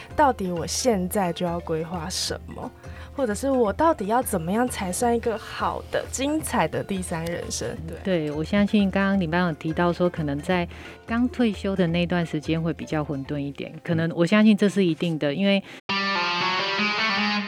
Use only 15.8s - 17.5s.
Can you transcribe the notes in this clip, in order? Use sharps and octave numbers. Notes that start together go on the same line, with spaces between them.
G3
F3
F#3
G3
G#3
A3
G3
G#3